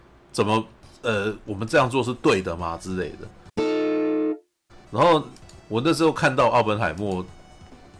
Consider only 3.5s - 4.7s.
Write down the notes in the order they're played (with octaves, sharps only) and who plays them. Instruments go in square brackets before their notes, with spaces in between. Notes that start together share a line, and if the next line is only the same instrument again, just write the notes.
[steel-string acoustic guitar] D#4 F4 A4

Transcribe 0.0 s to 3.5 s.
怎么呃，我们这样做是对的吗之类的。